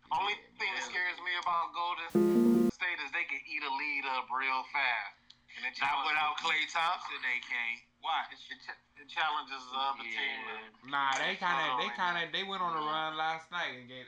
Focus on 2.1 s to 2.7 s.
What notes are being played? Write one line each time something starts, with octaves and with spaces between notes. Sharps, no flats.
F3 G#3
A#3
A#3
F3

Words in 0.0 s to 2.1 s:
Only thing that scares me about Golden